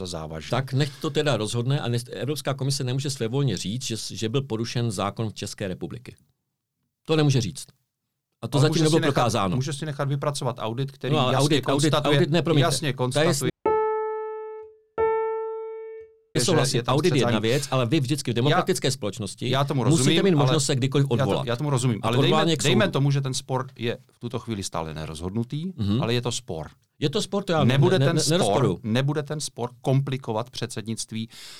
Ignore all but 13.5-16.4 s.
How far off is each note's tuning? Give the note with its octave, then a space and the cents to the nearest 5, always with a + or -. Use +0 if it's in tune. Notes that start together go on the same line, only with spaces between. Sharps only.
A4 -20
A4 +15